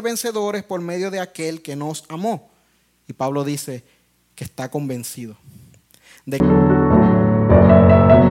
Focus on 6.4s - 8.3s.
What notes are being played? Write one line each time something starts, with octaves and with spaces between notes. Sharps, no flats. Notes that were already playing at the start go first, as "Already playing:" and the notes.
Already playing: E2 D3 F#3
A4
F#4
A1 A2 F#3 A4
F#1 F#2 F#3 D5
E5
E5
B2 F#3 E5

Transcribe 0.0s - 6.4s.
vencedores por medio de aquel que nos amó. Y Pablo dice que está convencido de